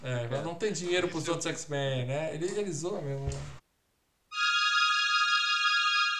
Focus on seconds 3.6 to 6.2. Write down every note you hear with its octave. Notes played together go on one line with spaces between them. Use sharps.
D#6 F6 G#6